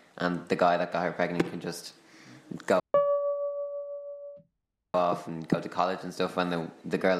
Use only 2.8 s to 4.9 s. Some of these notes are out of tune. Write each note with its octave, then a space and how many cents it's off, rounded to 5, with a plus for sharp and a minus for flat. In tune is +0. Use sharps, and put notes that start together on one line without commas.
D5 -45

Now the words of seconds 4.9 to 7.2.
off and go to college and stuff. When the the girl